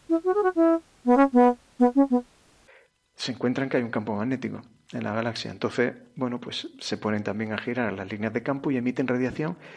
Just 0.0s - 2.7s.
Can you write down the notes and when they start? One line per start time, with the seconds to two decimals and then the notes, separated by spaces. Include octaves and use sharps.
0.09 E4
0.24 F#4
0.34 G#4
0.43 F#4
0.55 E4
1.06 B3
1.17 C#4
1.33 B3
1.79 B3
1.95 C#4
2.10 B3